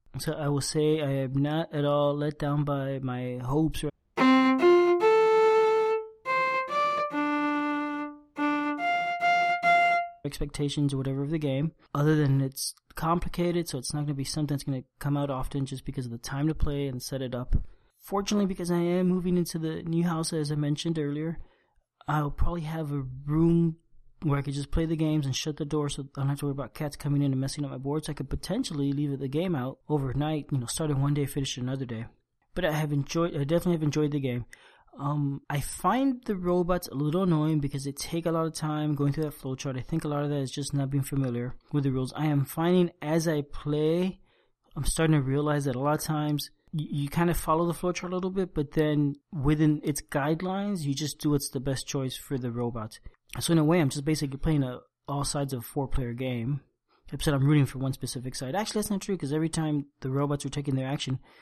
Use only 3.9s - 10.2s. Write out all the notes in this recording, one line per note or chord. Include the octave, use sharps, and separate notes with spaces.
C4
F4
A4
C5
D5
D4
D4
F5
F5
F5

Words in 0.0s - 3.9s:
So I will say I am not at all let down by my hopes or